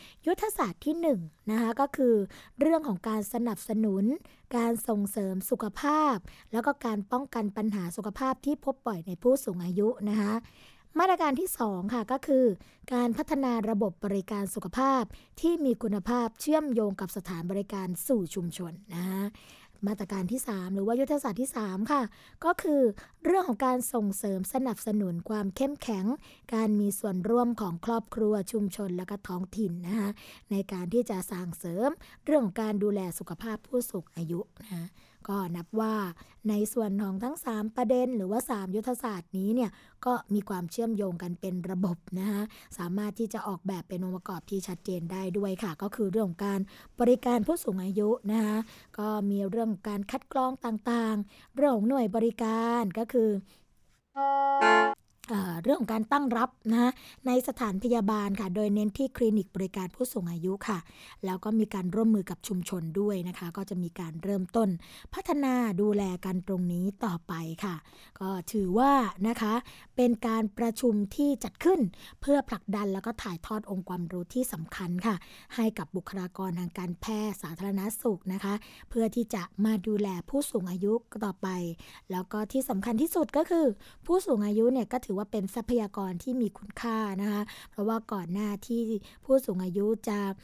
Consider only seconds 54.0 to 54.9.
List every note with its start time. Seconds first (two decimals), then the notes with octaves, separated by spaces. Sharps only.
54.16 C#4
54.61 A3 F4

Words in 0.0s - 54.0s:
ยุทธศาสตร์ที่1นะคะก็คือ เรื่องของการสนับสนุนการส่งเสริมสุขภาพแล้วก็การป้องกันปัญหาสุขภาพที่พบบ่อยในผู้สูงอายุนะคะ มาตรการที่ 2 ค่ะก็คือ การพัฒนาระบบบริการสุขภาพที่มีคุณภาพเชื่อมโยงกับสถานบริการสู่ชุมชนนะคะ มาตรการที่ 3 หรือว่ายุทธศาสตร์ที่ 3 ค่ะ ก็คือเรื่องของการส่งเสริมสนับสนุนความเข้มแข็งการมีส่วนร่วมของครอบครัวชุมชนและก็ท้องถิ่นนะคะในการที่จะสร้างเสริมเรื่องของการดูแลสุขภาพผู้สูงอายุนะก็นับว่า ในส่วนของทั้ง 3 ประเด็น หรือว่า 3 ยุทธศาสตร์นี้เนี่ย ก็มีความเชื่อมโยงกันเป็นระบบนะคะสามารถที่จะออกแบบเป็นองค์ประกอบที่ชัดเจนได้ด้วยค่ะ ก็คือเรื่องของการบริการผู้สูงอายุนะคะก็มีเรื่องการคัดกรองต่างๆ เรื่องของหน่วยบริการก็คือ